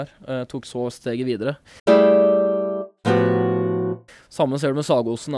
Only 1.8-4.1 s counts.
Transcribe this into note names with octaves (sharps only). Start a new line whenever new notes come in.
G3 A3 E4 G4 G#4 D5
A2 F3 B3 F#4 G4